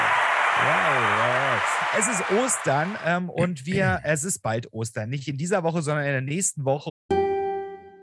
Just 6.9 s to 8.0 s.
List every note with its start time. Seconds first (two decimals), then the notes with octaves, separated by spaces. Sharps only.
7.11 G4